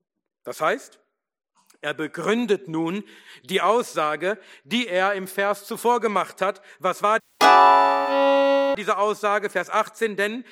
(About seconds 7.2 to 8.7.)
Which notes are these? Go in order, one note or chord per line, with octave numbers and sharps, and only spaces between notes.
C#4 G#4 E5 F#5 A5 B5 D6
C#4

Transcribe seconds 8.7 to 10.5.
diese Aussage? Vers 18, denn